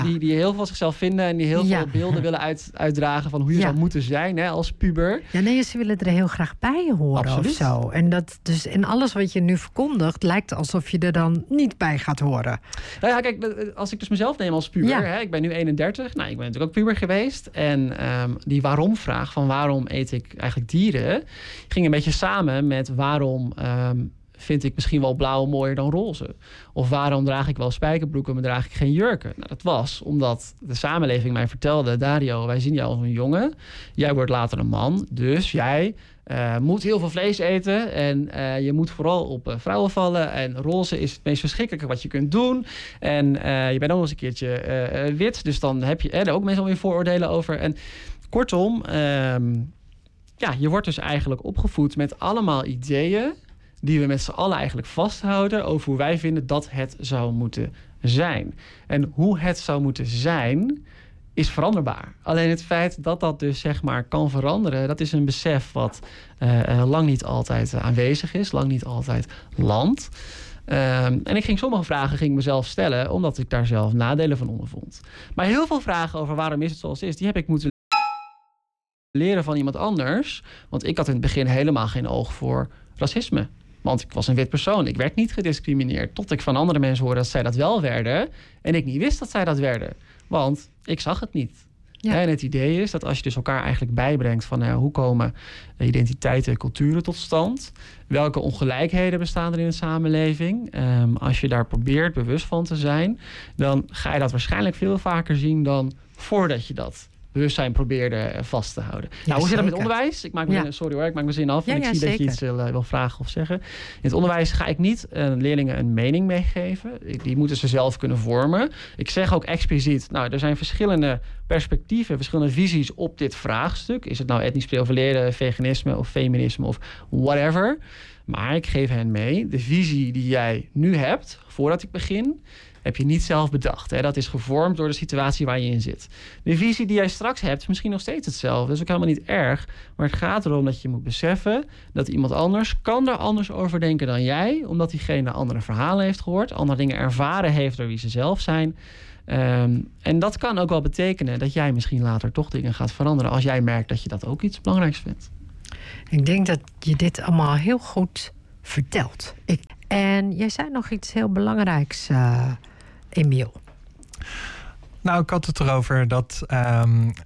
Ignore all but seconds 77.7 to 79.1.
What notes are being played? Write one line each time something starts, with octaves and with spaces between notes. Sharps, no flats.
G#5 A5 E6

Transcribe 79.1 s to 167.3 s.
leren van iemand anders. Want ik had in het begin helemaal geen oog voor racisme. Want ik was een wit persoon. Ik werd niet gediscrimineerd. Tot ik van andere mensen hoorde dat zij dat wel werden. En ik niet wist dat zij dat werden. Want ik zag het niet. Ja. En het idee is dat als je dus elkaar eigenlijk bijbrengt van nou, hoe komen identiteiten en culturen tot stand, welke ongelijkheden bestaan er in de samenleving, Ehm, als je daar probeert bewust van te zijn, dan ga je dat waarschijnlijk veel vaker zien dan voordat je dat bewustzijn probeerde vast te houden. nou, hoe zit dat met onderwijs? Ik maak me, Ja. Sorry hoor, ik maak mijn zin af. Ja, en ik zie dat je iets wil, eh, wil vragen of zeggen. In het onderwijs ga ik niet eh, leerlingen een mening meegeven. Die moeten ze zelf kunnen vormen. Ik zeg ook expliciet, nou, er zijn verschillende perspectieven, verschillende visies op dit vraagstuk. Is het nou etnisch profileren, veganisme of feminisme of whatever. Maar ik geef hen mee, de visie die jij nu hebt, voordat ik begin, heb je niet zelf bedacht. Hè? Dat is gevormd door de situatie waar je in zit. De visie die jij straks hebt is misschien nog steeds hetzelfde. Dat is ook helemaal niet erg. Maar het gaat erom dat je moet beseffen dat iemand anders kan er anders over denken dan jij. Omdat diegene andere verhalen heeft gehoord. Andere dingen ervaren heeft door wie ze zelf zijn. Ehm, en dat kan ook wel betekenen dat jij misschien later toch dingen gaat veranderen. Als jij merkt dat je dat ook iets belangrijks vindt. Ik denk dat je dit allemaal heel goed vertelt. Ik, en jij zei nog iets heel belangrijks, eh Emiel. Nou, ik had het erover dat ehm,